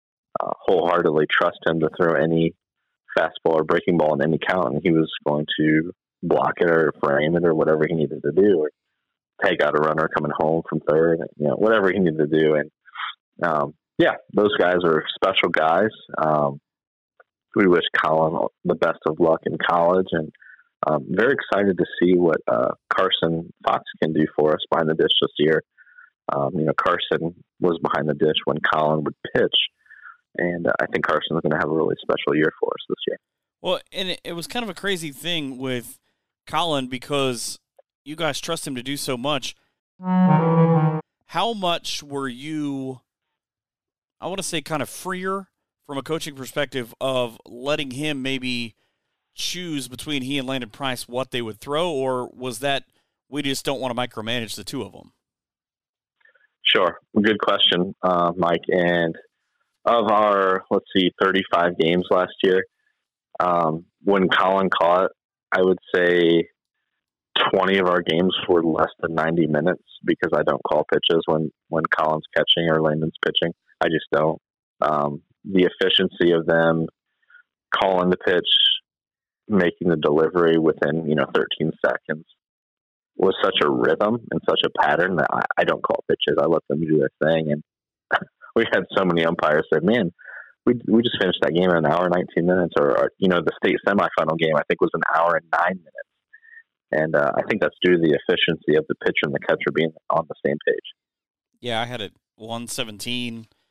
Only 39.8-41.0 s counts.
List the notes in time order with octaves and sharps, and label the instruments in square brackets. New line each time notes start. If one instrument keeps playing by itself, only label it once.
[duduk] F#3
D#3
E3
E3
E3
D#3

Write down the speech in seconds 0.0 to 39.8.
uh, wholeheartedly trust him to throw any fastball or breaking ball in any count, and he was going to block it or frame it or whatever he needed to do, or take out a runner coming home from third, you know, whatever he needed to do. And um, yeah, those guys are special guys. Um, we wish Colin the best of luck in college, and um, very excited to see what uh, Carson Fox can do for us behind the dish this year. Um, you know, Carson was behind the dish when Colin would pitch, and uh, I think Carson is going to have a really special year for us this year. Well, and it, it was kind of a crazy thing with Colin because you guys trust him to do so much.